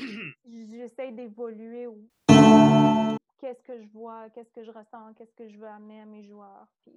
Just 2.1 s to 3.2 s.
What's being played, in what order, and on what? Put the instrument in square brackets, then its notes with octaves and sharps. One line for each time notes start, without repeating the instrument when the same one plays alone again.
[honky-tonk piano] D2 [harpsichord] A3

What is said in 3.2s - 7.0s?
qu'est-ce que je vois, qu'est-ce que je ressens, qu'est-ce que je veux amener à mes joueurs.